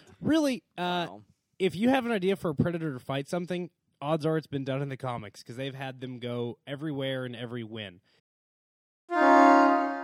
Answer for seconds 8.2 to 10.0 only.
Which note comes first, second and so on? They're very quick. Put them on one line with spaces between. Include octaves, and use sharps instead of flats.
F4 D#4 C#4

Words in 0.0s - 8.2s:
really, uh, if you have an idea for a predator to fight something, odds are it's been done in the comics because they've had them go everywhere and every win.